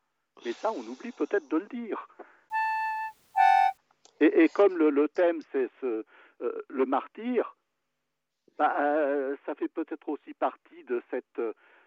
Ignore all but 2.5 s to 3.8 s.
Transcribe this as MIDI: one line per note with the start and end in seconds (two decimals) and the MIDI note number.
2.51 3.08 81
3.36 3.67 78
3.36 3.67 79
3.36 3.67 81